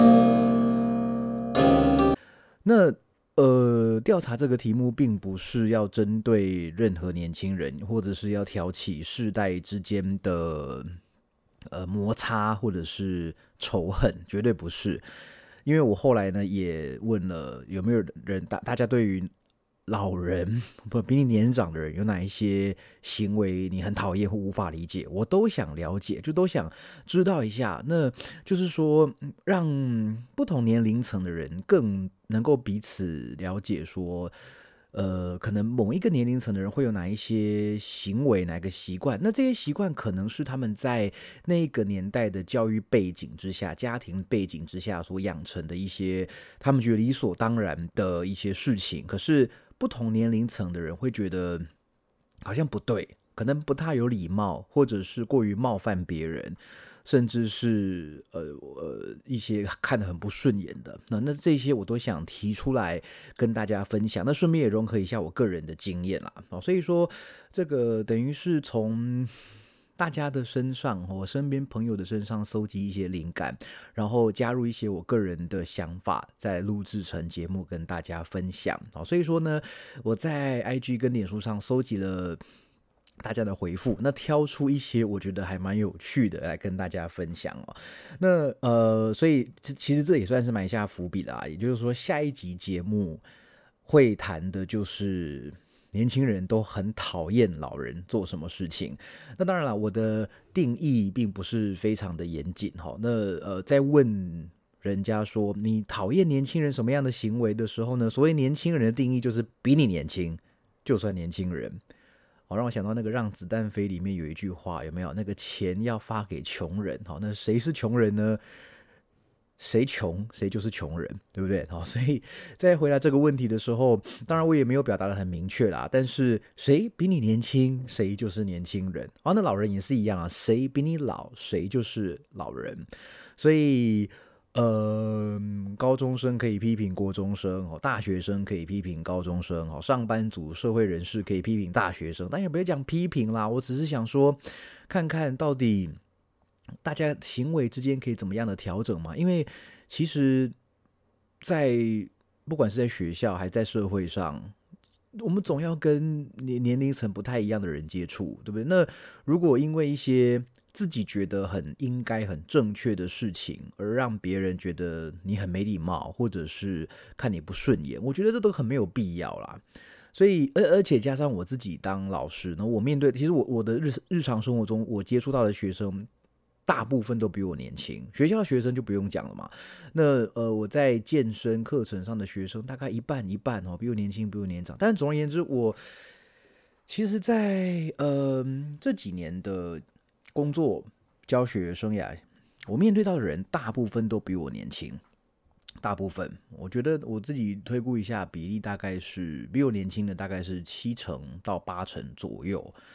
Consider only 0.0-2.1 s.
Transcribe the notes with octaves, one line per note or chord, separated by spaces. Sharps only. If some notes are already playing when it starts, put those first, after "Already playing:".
Already playing: C2 A#2 F3 A#3 D#4
C#2 C3 D#3 F4
G4